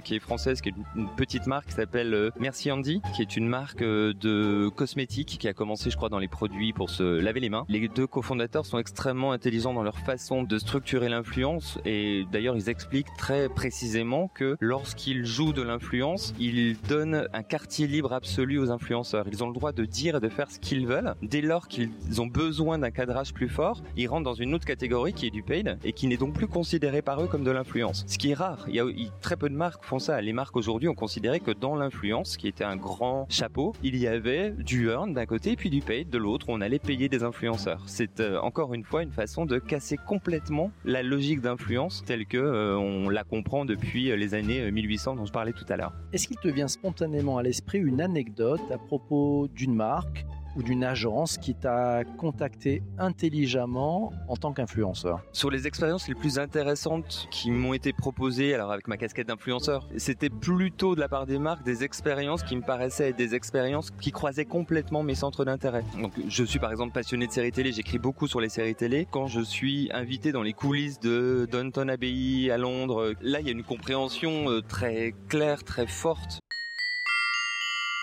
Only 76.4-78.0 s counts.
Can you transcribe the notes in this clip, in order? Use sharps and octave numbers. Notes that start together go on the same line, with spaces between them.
A#6
B6
D6 F6 C7
F7
F#7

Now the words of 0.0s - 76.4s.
qui est française, qui est une petite marque qui s'appelle Merci Andy, qui est une marque de cosmétiques qui a commencé, je crois, dans les produits pour se laver les mains. Les deux cofondateurs sont extrêmement intelligents dans leur façon de structurer l'influence et d'ailleurs ils expliquent très précisément que lorsqu'ils jouent de l'influence, ils donnent un quartier libre absolu aux influenceurs. Ils ont le droit de dire et de faire ce qu'ils veulent. Dès lors qu'ils ont besoin d'un cadrage plus fort, ils rentrent dans une autre catégorie qui est du paid et qui n'est donc plus considéré par eux comme de l'influence. Ce qui est rare. Il y a très peu de marques font ça. Les marques aujourd'hui ont considéré que dans l'influence, qui était un grand chapeau, il y avait du earn d'un côté puis du paid de l'autre. On allait payer des influenceurs. C'est euh, encore une fois une façon de casser complètement la logique d'influence telle que euh, on la comprend depuis euh, les années 1800 euh, dont je parlais tout à l'heure. Est-ce qu'il te vient spontanément à l'esprit une anecdote à propos d'une marque d'une agence qui t'a contacté intelligemment en tant qu'influenceur Sur les expériences les plus intéressantes qui m'ont été proposées, alors avec ma casquette d'influenceur, c'était plutôt de la part des marques des expériences qui me paraissaient être des expériences qui croisaient complètement mes centres d'intérêt. Donc je suis par exemple passionné de séries télé, j'écris beaucoup sur les séries télé. Quand je suis invité dans les coulisses de Downton Abbey à Londres, là il y a une compréhension euh, très claire, très forte.